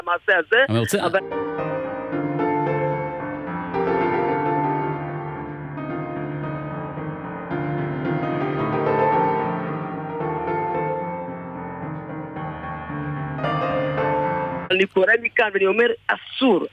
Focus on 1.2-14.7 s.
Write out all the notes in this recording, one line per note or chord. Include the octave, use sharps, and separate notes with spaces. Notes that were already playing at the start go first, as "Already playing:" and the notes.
Already playing: A1 G4 A#4
G2 A#4 D5
D#3 C5 D#5
A1
D3 F4
D3 F4 A4
D2 A4 C5
D2
G1
F2
C3 G4 A#4
F4 A4
G1 F4 A4
G4 A#4
D3 F4 A4
F4 A4
D3
D#4 G4
D#2 F4
D#2
D2
C3
D#4
D#3 F4
D2
F1 D#4
F2
D#3
F1
D2 F4
C3
D#3 F4
D#4
D2
D#4 G4
A2 D#4
G4 A#4
A2 A4 C5
A4 C5
A#1 G4 A#4
A#1
D#3
D#3
A#4
D#2 F4 A4
D#2 F4 A4
D#3 A4 C5
F2
C3
F1
D#3
D#3
D#2
D#2
D2
C3
D#5
D#3 D5 F5
C5 D#5
D2
G1 A4 C5
F2
C3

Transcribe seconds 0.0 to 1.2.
המעשה הזה, אני רוצה... אבל